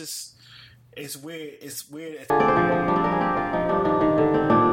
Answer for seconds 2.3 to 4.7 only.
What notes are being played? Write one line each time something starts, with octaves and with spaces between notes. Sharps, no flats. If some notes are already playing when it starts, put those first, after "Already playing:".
Already playing: D3 D4 F4 G#4
C4 D5
C5
F3
F3
G3 D4
C4
G3 A#4
G#4
C4 G4
C4 F4
F3 D#4
G2 D4
D#3 D4
D#3
D3
C4
A#2 D4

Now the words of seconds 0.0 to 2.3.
just it's weird. It's weird at